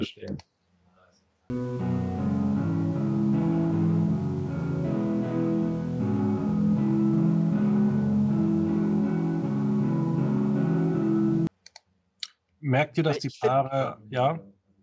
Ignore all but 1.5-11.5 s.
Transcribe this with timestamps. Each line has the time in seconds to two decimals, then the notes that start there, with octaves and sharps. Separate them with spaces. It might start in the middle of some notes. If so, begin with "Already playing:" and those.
Already playing: B2 B3 F#4
1.79 F#2 F#3 B3 F#4
2.18 F#2 C#3 G#3 C#4
2.56 G#2 E3 C#4
2.94 C#3 G#3 E4
3.33 E2 E3 C#4 E4
3.70 G#2 E3 G#3
4.08 F#2 C#3 F#3
4.46 E2 C#3 F#3 C#4
4.84 B2 G#3 B3 E4
5.23 E3 G#3 B3 E4
5.61 E2 B2 B3
5.99 G#2 G#3 C#4 F#4
6.37 E2 C#3 E3 G#3
6.75 C#3 G#3 E4
7.13 E3 G#3 C#4
7.51 C#3 G#3 B3 F#4
7.89 F#2 C#3 G#3
8.28 F#2 E3 G#3 E4
8.66 E3 G#3 C#4 F#4
9.03 E3 C#4 F#4
9.42 C#3 G#3 C#4 F#4
9.80 C#3 E3 B3 E4
10.18 C#3 G#3 C#4 F#4
10.55 E3 C#4 F#4
10.94 C#3 G#3 E4
11.31 E3